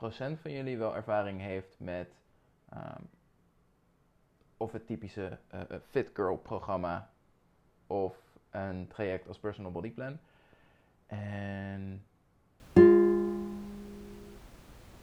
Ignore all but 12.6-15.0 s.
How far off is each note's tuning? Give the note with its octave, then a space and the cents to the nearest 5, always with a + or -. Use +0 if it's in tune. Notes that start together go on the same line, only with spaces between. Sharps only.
G#3 -35 F4 +0